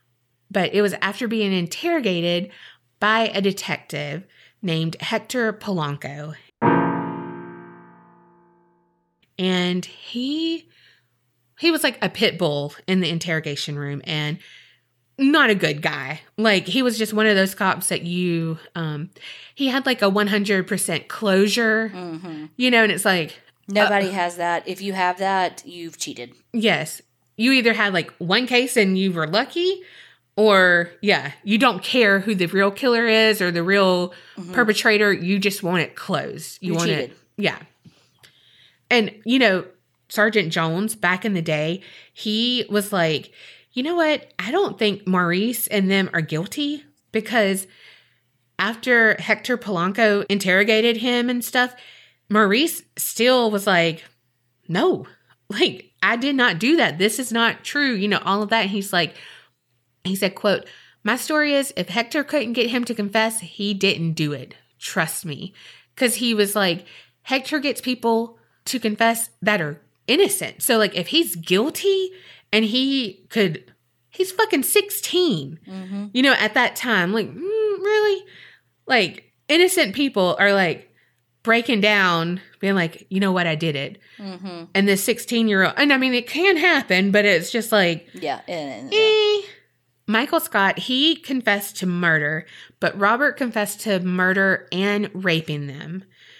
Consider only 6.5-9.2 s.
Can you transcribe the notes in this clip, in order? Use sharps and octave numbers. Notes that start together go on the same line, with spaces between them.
A#2 C#3 E3 F3